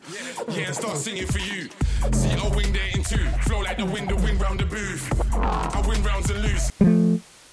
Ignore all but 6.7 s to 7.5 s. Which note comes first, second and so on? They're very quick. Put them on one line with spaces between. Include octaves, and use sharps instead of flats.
G3 F3 A3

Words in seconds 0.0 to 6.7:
Yeah, and start singing for you. See, I'll wing there in two. Flow like the wind, the wing round the booth. I win rounds and lose.